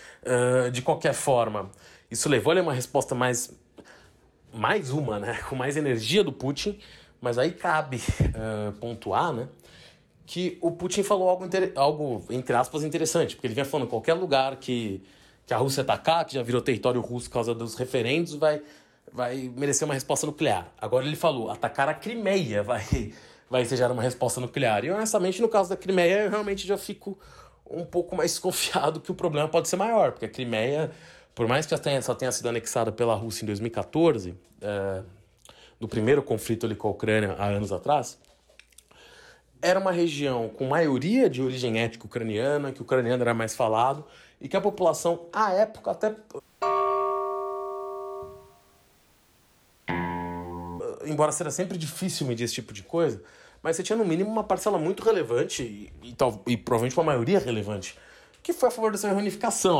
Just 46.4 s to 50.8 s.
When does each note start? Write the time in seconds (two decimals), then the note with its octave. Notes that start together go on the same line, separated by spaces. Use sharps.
46.62 G4 D#5 F5 A#5 C#6 D6
49.89 F2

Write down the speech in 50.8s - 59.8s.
embora seja sempre difícil medir esse tipo de coisa, mas você tinha no mínimo uma parcela muito relevante, e, e, e provavelmente uma maioria relevante, que foi a favor dessa reunificação.